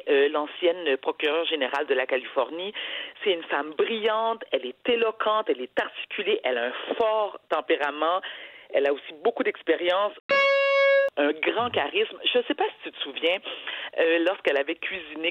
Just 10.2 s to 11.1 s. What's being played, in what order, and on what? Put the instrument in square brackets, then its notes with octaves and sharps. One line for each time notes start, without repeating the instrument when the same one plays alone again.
[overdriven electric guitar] C#5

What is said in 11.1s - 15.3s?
un grand charisme. Je ne sais pas si tu te souviens, euh, lorsqu'elle avait cuisiné